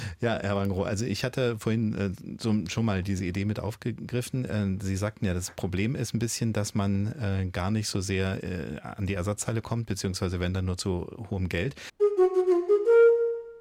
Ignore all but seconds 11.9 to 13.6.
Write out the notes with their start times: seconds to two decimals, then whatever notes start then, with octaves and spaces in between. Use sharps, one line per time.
12.00 G#4
12.17 F#4
12.34 F#4
12.47 F#4
12.52 F4
12.69 G#4
12.86 A#4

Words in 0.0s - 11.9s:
Ja, Herr Wangro, also ich hatte vorhin äh, so, schon mal diese Idee mit aufgegriffen. Äh, Sie sagten ja, das Problem ist ein bisschen, dass man äh, gar nicht so sehr äh, an die Ersatzteile kommt, beziehungsweise wenn dann nur zu hohem Geld.